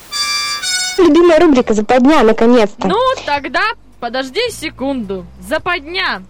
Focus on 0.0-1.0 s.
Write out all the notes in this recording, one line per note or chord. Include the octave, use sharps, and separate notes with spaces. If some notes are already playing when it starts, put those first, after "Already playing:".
C4 C#5 D6
F#5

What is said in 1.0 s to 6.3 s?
любимая рубрика «Западня», наконец-то. Ну, тогда подожди секунду. Западня